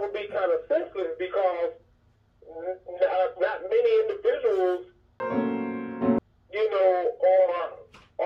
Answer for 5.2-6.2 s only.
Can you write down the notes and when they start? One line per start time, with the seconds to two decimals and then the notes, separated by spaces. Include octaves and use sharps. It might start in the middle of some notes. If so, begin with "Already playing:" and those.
Already playing: A#2 F#3 A#4 C5
5.30 A#2 F#3 A3 C#4 C#5
6.01 A#2 F#3 A3 C#4